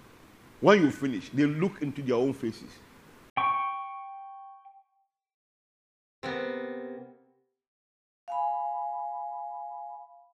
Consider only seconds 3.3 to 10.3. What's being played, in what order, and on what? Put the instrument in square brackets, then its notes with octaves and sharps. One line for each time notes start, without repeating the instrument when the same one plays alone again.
[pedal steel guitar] G5 C#6
[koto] C3 A#3 B3
[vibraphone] F5 G#5 B5